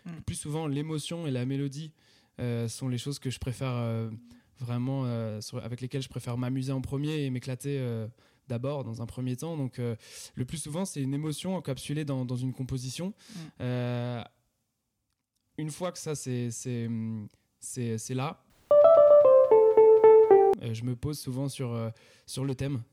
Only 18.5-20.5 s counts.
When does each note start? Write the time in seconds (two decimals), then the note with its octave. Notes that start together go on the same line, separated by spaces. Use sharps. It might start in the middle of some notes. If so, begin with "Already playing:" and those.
18.71 D5
18.84 E5
18.97 D5
19.10 D5
19.25 C5
19.51 A4
19.77 A4
20.04 A4
20.31 G4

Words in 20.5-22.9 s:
je me pose souvent sur, sur le thème.